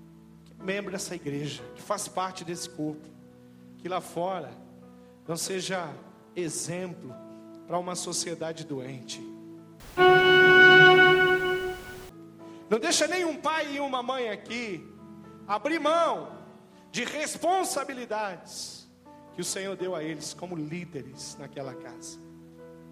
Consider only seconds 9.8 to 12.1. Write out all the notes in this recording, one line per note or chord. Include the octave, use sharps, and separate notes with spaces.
F#4 F#5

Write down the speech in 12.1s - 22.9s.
Não deixa nenhum pai e uma mãe aqui abrir mão de responsabilidades que o Senhor deu a eles como líderes naquela casa.